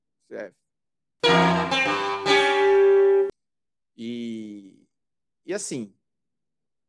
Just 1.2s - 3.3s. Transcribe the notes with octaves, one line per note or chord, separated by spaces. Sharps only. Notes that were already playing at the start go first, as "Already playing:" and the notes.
E2 E4 A#4
C4
G2
G3 C#4 G4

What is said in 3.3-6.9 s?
E, e assim,